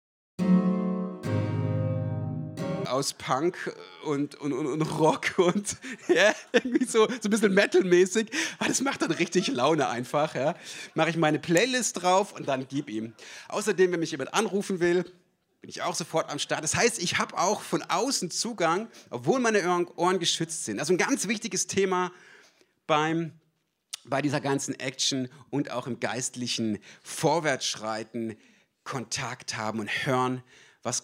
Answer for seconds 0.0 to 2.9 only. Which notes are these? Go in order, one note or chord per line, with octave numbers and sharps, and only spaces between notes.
F#3 A3 D#4 C5
G#2 B2 D#3 G#3 C4
C3 D#3 G3 C#5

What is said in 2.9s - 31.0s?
aus Punk und, und, und, und Rock und ja, irgendwie so, so ein bisschen Metal-mäßig. Das macht dann richtig Laune einfach. Ja? Mache ich meine Playlist drauf und dann gib ihm. Außerdem, wenn mich jemand anrufen will, bin ich auch sofort am Start. Das heißt, ich habe auch von außen Zugang, obwohl meine Ohren geschützt sind. Also ein ganz wichtiges Thema beim bei dieser ganzen Action und auch im geistlichen Vorwärtsschreiten Kontakt haben und hören, was